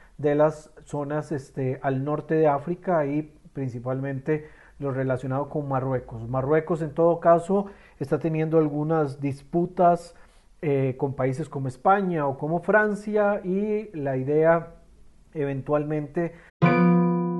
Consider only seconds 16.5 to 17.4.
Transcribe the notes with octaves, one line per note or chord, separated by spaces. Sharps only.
F3 B3 D7